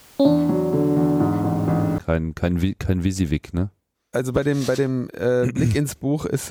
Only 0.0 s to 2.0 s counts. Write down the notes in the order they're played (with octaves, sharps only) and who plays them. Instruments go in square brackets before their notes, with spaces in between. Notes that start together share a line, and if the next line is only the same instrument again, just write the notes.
[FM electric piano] C#4
[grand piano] E2 [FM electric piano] D4
[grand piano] F#3
D3
E2
G#2
A1
A1